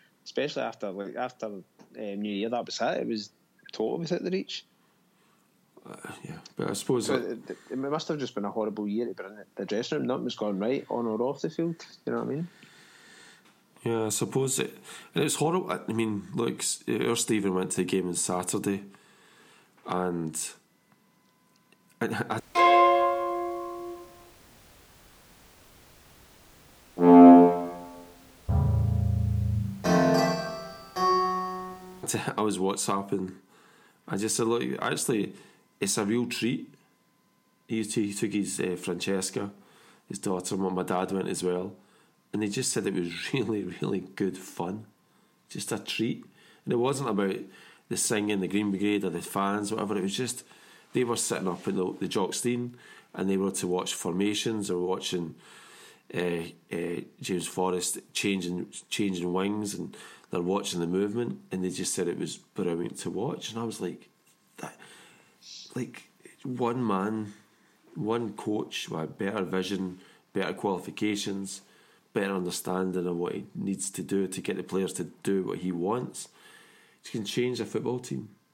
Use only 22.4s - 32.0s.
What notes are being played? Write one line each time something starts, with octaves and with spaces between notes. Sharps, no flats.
F4 C5 C#5
F2
E2 A2 C#3 G3
F2 D#3 A3
G4 E5
F#3